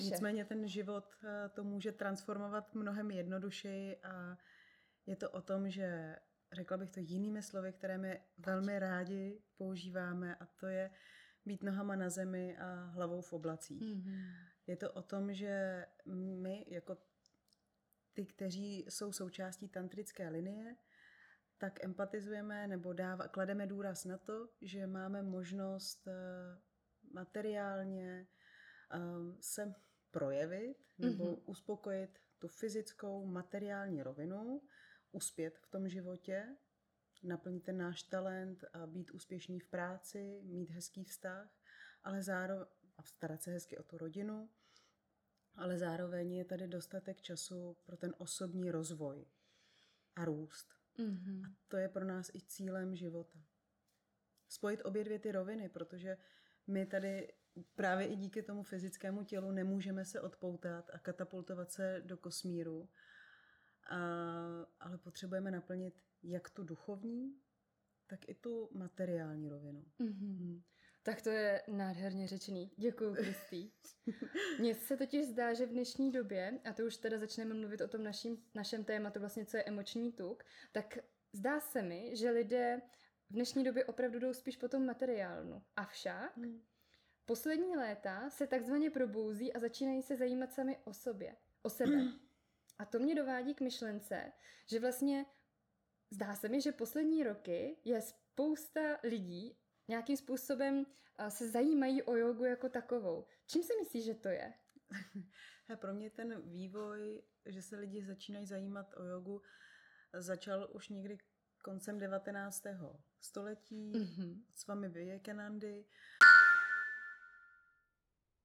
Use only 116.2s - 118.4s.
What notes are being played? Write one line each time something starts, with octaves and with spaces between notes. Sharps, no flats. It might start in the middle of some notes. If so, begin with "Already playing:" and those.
F6 F#6 A6